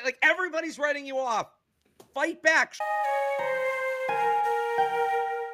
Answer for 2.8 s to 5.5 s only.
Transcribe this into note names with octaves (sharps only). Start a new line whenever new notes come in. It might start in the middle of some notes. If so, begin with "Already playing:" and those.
Already playing: D#5 G#5
C#5
C5 A#5
A#4 G#5
A#4
G5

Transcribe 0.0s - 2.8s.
Like everybody's writing you off. Fight back.